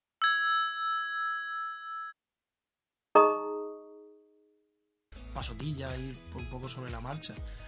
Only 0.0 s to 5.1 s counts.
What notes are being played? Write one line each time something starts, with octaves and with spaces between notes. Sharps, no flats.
E6 G#6
D#4 G#4 D#5 A#5 C#6 D#6